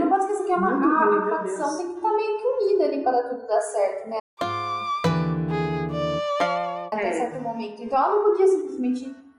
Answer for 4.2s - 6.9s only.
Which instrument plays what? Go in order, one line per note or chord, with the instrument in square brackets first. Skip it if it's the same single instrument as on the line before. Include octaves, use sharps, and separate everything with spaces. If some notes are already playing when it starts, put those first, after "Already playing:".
[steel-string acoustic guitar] G#2 [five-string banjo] F4 [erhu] D6
[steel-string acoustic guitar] D#2 D3 E3 [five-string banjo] B4
[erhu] G#4
D5
[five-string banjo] F3 F5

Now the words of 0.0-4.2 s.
não pode esquecer que a, Muito a, a facção tem que estar meio que unida ali para tudo dar certo, né?